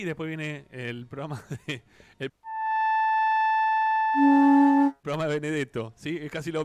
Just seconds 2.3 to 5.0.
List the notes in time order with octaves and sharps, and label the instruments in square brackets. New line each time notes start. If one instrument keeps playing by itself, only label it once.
[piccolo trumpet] A5
[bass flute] C#4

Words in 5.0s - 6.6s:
programa de Benedetto, ¿sí? es casi lo